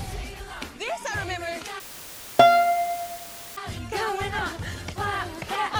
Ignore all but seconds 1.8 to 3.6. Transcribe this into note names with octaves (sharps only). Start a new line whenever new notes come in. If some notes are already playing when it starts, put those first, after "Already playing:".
F5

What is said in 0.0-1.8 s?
This I remember.